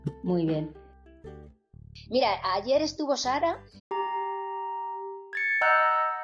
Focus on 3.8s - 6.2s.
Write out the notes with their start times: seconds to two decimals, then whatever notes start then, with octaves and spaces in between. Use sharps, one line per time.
3.91 G4 A#5
5.33 G#6 A6 C#7
5.61 D#5 F#5 A#5 E6 F#6 G6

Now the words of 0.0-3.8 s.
Muy bien. Mira, ayer estuvo Sara,